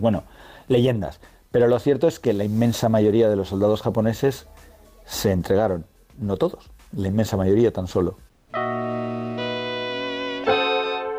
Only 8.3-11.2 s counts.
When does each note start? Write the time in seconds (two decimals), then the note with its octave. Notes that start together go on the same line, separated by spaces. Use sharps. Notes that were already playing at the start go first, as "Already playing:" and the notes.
8.54 A#2 D#4 F#4 D#5 E5
9.38 B4
9.93 C#4
10.47 A4 C5 F#5 A5 D#6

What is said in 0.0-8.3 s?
Bueno, leyendas. Pero lo cierto es que la inmensa mayoría de los soldados japoneses se entregaron. No todos, la inmensa mayoría tan solo.